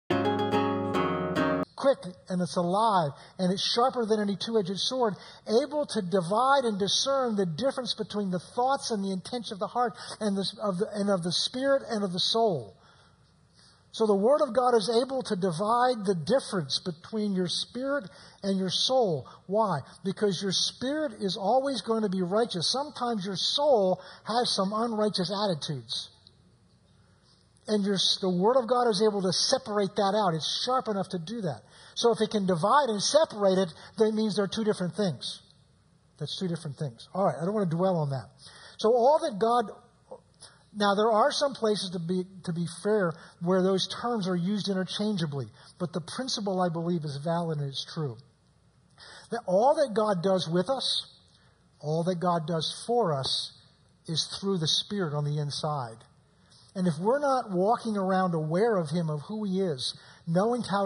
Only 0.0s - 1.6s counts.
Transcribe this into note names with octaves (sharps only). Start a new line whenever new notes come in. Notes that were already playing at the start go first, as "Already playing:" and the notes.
G#2 F#3 C#4 F4
G#4
G#4
G#2 F#3 C#4 G#4
F2 D#3 F#3 C#4
F2 D#3 F#3 C#4 D#4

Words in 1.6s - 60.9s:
quick and it's alive and it's sharper than any two-edged sword, able to divide and discern the difference between the thoughts and the intention of the heart and, the, of the, and of the spirit and of the soul. So the Word of God is able to divide the difference between your spirit and your soul. Why? Because your spirit is always going to be righteous. Sometimes your soul has some unrighteous attitudes and the Word of God is able to separate that out. It's sharp enough to do that. So if it can divide and separate it, that means there are two different things. That's two different things. All right, I don't want to dwell on that. So all that God now there are some places to be to be fair where those terms are used interchangeably, but the principle I believe is valid and is true. That all that God does with us, all that God does for us is through the Spirit on the inside. And if we're not walking around aware of Him, of who He is, knowing how